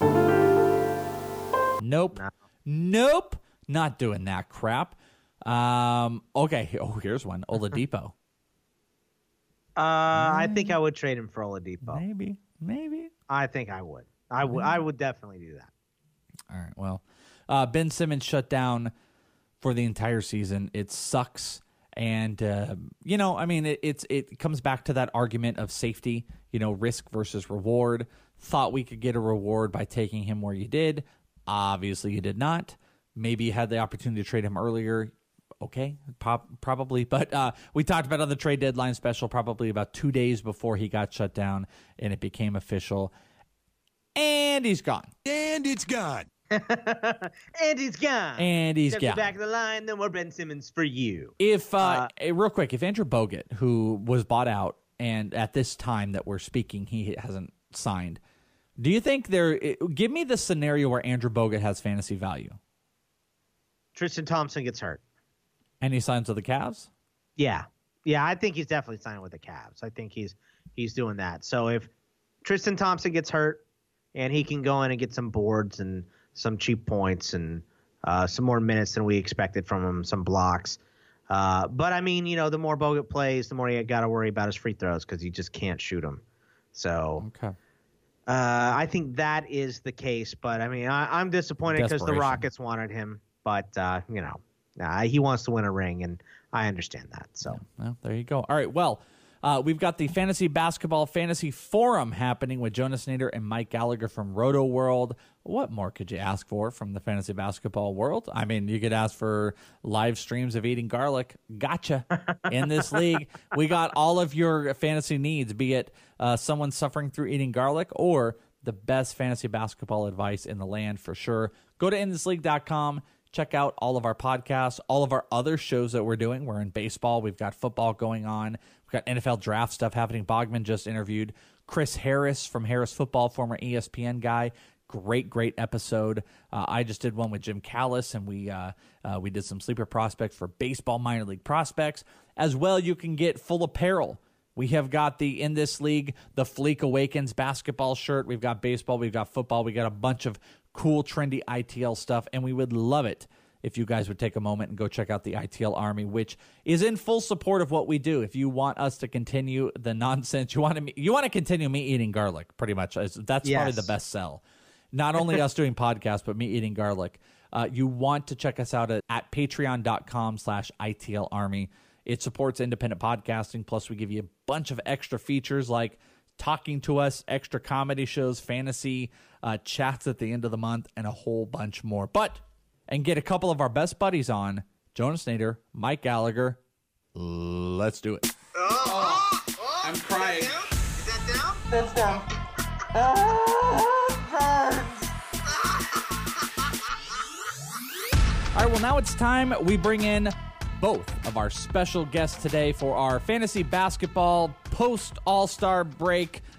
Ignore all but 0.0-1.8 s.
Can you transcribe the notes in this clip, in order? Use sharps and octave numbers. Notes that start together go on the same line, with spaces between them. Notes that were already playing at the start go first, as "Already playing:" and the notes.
G1 G2 D3 A3 D4 A4
F4
G4
F4
A4
C5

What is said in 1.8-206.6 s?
Nope. No. Nope. Not doing that crap. Um, okay. Oh, here's one. Oladipo. uh, I think I would trade him for Oladipo. Maybe. Maybe. I think I would. I would. I would definitely do that. All right. Well, uh, ben Simmons shut down for the entire season. It sucks. And uh, you know, I mean, it, it's it comes back to that argument of safety. You know, risk versus reward. Thought we could get a reward by taking him where you did. Obviously, you did not. Maybe you had the opportunity to trade him earlier. Okay, pop, probably. But uh, we talked about on the trade deadline special, probably about two days before he got shut down, and it became official. And he's gone. And it's gone. and he's gone. And he's Steps to gone. back of the line. No more Ben Simmons for you. If uh, eh, real quick, if Andrew Bogut, who was bought out, and at this time that we're speaking, he hasn't signed. Do you think there? eh, Give me the scenario where Andrew Bogut has fantasy value, Tristan Thompson gets hurt. and he signs with the Cavs. Yeah, yeah, I think he's definitely signing with the Cavs. I think he's he's doing that. So if Tristan Thompson gets hurt, and he can go in and get some boards and some cheap points and uh, some more minutes than we expected from him, some blocks. Uh, but I mean, you know, the more Bogut plays, the more you got to worry about his free throws because you just can't shoot them. So Okay. uh, I think that is the case. But I mean, I, I'm disappointed because the Rockets wanted him. But uh, you know, uh, he wants to win a ring, and I understand that. So. Well, there you go. All right. Well, uh, we've got the fantasy basketball fantasy forum happening with Jonas Nader and Mike Gallagher from Roto World. What more could you ask for from the fantasy basketball world? I mean, you could ask for live streams of eating garlic. Gotcha. In this league, we got all of your fantasy needs, be it uh, someone suffering through eating garlic or the best fantasy basketball advice in the land for sure. Go to inthisleague.com. Check out all of our podcasts, all of our other shows that we're doing. We're in baseball. We've got football going on. We've got NFL draft stuff happening. Bogman just interviewed Chris Harris from Harris Football, former ESPN guy. Great, great episode. Uh, I just did one with Jim Callis, and we uh, uh, we did some sleeper prospects for baseball minor league prospects as well. You can get full apparel. We have got the in this league the Fleek Awakens basketball shirt. We've got baseball. We've got football. We got a bunch of cool, trendy ITL stuff, and we would love it if you guys would take a moment and go check out the ITL Army, which is in full support of what we do. If you want us to continue the nonsense, you want to you want to continue me eating garlic, pretty much. That's probably the best sell. Not only us doing podcasts, but me eating garlic. Uh, you want to check us out at, at patreon.com slash ITL Army. It supports independent podcasting. Plus, we give you a bunch of extra features like talking to us, extra comedy shows, fantasy uh, chats at the end of the month, and a whole bunch more. But, and get a couple of our best buddies on Jonas Nader, Mike Gallagher. Let's do it. I'm crying. Is that down? Is that down? That's down. oh, All right, well, now it's time we bring in both of our special guests today for our fantasy basketball post All Star break